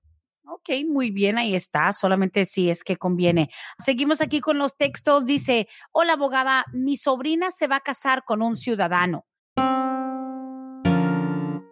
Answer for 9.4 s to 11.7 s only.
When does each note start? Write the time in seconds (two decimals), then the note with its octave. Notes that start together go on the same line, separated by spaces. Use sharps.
9.57 C4 C#4
10.85 D3 F3 C#4 A#4